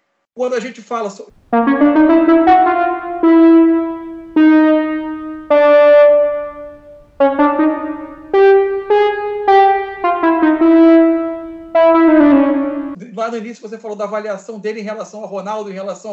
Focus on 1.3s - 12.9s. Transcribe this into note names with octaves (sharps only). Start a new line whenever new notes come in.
A#3
C#4
D4
D#4
E4
E4
F#4
F4
E4
D#4
D4
C#4
D4
D#4
G4
G#4
G4
F4
E4
D#4
E4
E4
E4
D#4
D4
C#4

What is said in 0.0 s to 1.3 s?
quando a gente fala,